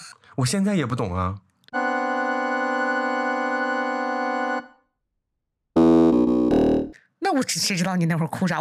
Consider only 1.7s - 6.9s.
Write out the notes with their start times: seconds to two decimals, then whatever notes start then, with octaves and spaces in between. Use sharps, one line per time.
1.74 B3 C4 D4 F#5 F#6
5.76 E2
6.12 B1
6.26 B1
6.50 D#1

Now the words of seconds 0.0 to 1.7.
我现在也不懂啊。